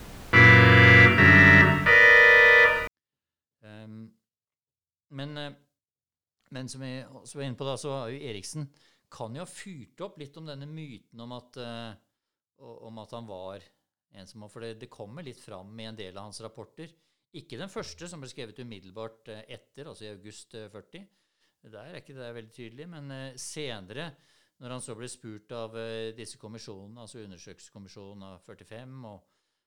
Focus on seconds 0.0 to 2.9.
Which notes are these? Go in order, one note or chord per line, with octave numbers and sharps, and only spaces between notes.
F#2 A#2 E4 B4 F5 D6
F#2 D3 G3 E5 A#5
A#4 B4 D5 D#5